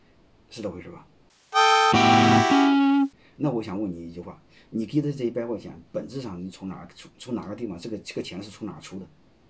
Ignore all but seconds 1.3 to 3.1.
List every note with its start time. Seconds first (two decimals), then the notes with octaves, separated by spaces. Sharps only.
1.55 A4 G5 D#6
1.94 A2 B3 E4 F#4 G4 G5
2.51 C#4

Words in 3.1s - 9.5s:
那我想问你一句话：你给的这一百块钱，本质上你从哪从从哪个地方这个这个钱是从哪出的？